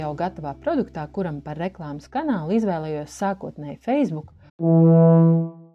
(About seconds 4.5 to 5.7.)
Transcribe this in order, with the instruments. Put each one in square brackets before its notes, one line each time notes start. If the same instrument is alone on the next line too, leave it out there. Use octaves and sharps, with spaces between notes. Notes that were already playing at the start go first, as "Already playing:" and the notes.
[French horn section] E3